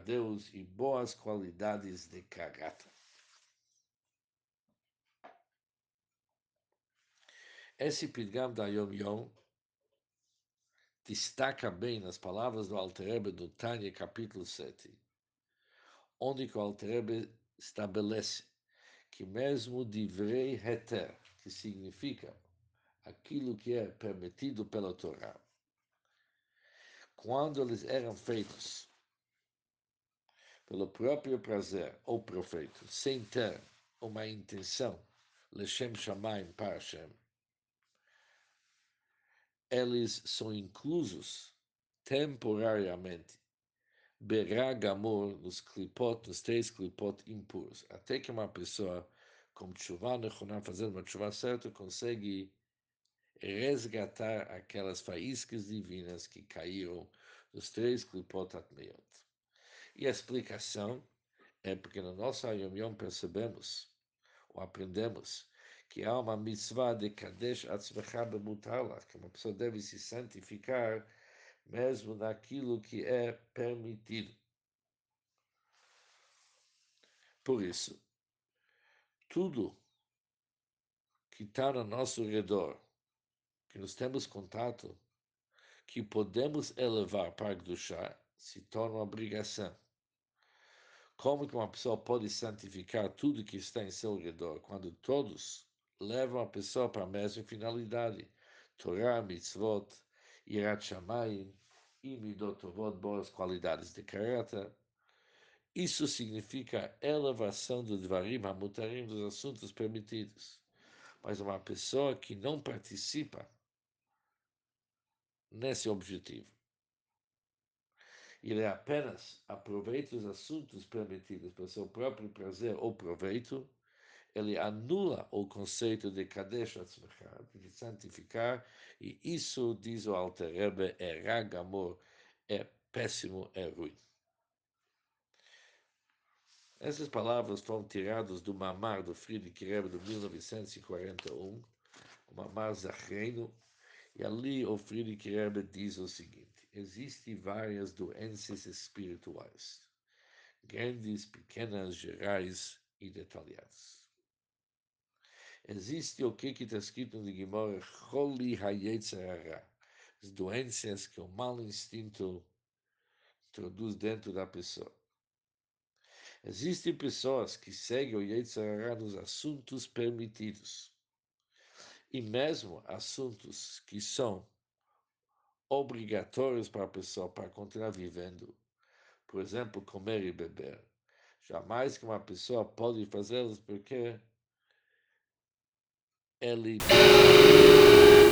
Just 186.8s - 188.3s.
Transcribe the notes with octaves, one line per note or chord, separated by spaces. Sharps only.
F4 F#4 G#4 D5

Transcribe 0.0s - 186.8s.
Deus e boas qualidades de caráter. Esse Pidgam da Yom Yom destaca bem nas palavras do Alterebe do Tânia, capítulo 7, onde o Alterebe estabelece que mesmo divrei heter, que significa aquilo que é permitido pela Torá, quando eles eram feitos pelo próprio prazer ou proveito, sem ter uma intenção, Leshem Shamaim para eles são inclusos temporariamente Beragamor nos clipot, nos três clipot impuros, até que uma pessoa com chuva nechonam, fazendo uma chuva certa, consegue resgatar aquelas faíscas divinas que caíram dos três clipot atmeiot. E a explicação é porque no nosso Yom Yom percebemos, ou aprendemos, que há uma mitzvah de Kadesh Atzmecha Bemutala, que uma pessoa deve se santificar mesmo naquilo que é permitido. Por isso, tudo que está no nosso redor, que nós temos contato, que podemos elevar para Gdushá, se torna uma obrigação. Como que uma pessoa pode santificar tudo que está em seu redor quando todos levam a pessoa para a mesma finalidade? Torá, mitzvot, Irat Shamayim e Midotovot, boas qualidades de caráter. Isso significa elevação do Dvarim Hamutarim, dos assuntos permitidos. Mas uma pessoa que não participa nesse objetivo, ele apenas aproveita os assuntos permitidos para seu próprio prazer ou proveito, ele anula o conceito de Kadesh Atzmecha, de santificar, e isso, diz o Alter Rebbe, é ragamor, é péssimo, é ruim. Essas palavras foram tiradas do Mamar do Friedrich Rebbe de 1941, o Mamar Zachreino, e ali o Friedrich Rebbe diz o seguinte: existem várias doenças espirituais, grandes, pequenas, gerais e detalhadas. Existe o que está escrito no Gemara, Choli Hayetzerara, as doenças que o mau instinto introduz dentro da pessoa. Existem pessoas que seguem o Yetzirah nos assuntos permitidos e mesmo assuntos que são obrigatórios para a pessoa para continuar vivendo, por exemplo, comer e beber. Jamais que uma pessoa pode fazê-los porque ele